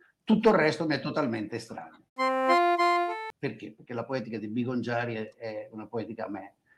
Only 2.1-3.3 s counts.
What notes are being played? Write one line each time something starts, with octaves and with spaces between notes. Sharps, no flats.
C4 C6
F4 C6
F4 C6
A4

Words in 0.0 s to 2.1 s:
Tutto il resto mi è totalmente estraneo.